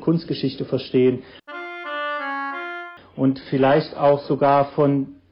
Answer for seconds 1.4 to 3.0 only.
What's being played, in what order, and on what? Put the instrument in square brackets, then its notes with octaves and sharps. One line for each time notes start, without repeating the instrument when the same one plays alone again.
[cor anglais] D4
F4
D4
C#4
F4